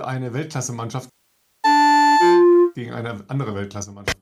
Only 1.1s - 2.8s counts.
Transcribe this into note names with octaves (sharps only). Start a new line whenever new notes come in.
D4 A5
F4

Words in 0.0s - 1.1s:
eine Weltklasse-Mannschaft